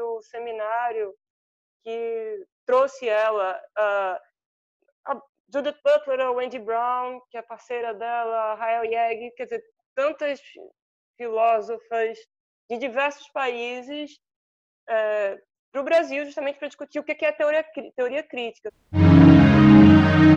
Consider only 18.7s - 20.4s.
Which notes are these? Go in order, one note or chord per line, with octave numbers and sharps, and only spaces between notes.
F#2 C#3 E3 D#4
D#2 C#3 G#3 D#4
F#2 D#3 F#3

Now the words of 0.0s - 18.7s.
o seminário que trouxe ela, a Judith Butler, a Wendy Brown, que é parceira dela, a Rael Yeg, quer dizer, tantas filósofas de diversos países é, para o Brasil, justamente para discutir o que é teoria, teoria crítica.